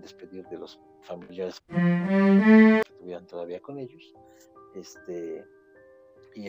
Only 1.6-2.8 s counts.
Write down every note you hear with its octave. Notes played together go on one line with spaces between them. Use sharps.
F3
G3
A3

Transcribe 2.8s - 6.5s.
que tuvieran todavía con ellos, este, y